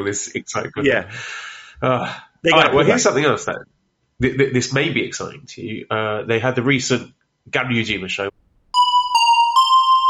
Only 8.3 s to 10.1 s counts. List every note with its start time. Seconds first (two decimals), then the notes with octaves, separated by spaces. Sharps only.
8.74 B5
9.15 A#5
9.56 C6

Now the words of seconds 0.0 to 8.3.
this excitement. Yeah. Uh, all right, well, here's something else that this may be exciting to you. Uh, they had the recent Gary show